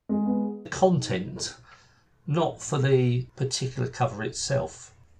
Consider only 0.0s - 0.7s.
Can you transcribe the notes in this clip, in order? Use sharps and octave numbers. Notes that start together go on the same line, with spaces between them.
G#3
B3